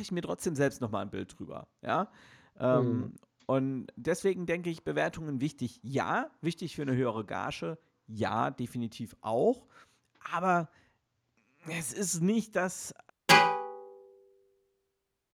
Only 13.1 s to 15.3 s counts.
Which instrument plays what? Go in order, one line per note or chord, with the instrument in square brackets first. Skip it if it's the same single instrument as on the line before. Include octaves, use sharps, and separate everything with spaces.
[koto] G4 G#4 B4 C#5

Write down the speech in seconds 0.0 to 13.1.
ich mir trotzdem selbst nochmal ein Bild drüber. Ja. Ähm, mhm. Und deswegen denke ich, Bewertungen wichtig. Ja, wichtig für eine höhere Gage. Ja, definitiv auch. Aber es ist nicht das